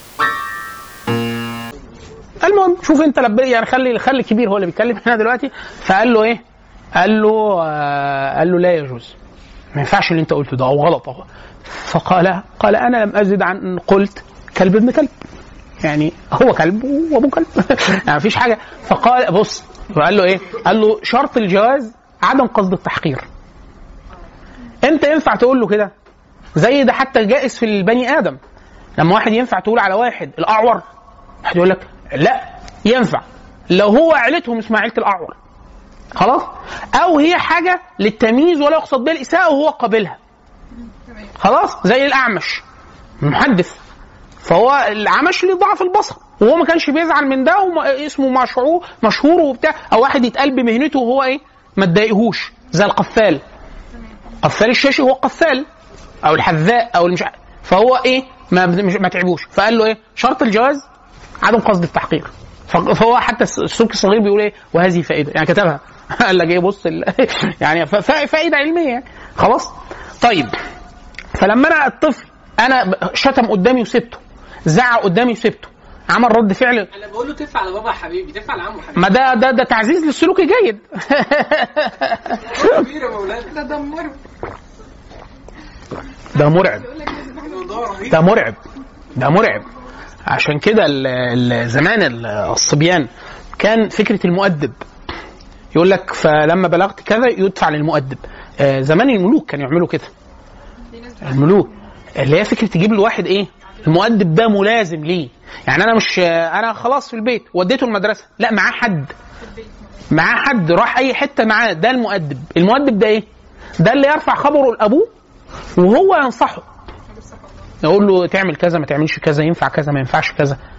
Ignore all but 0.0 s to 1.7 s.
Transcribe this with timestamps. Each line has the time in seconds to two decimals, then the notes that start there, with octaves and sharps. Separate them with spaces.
0.19 C#6 D6 E6 G6 A6 A#6
1.07 A#2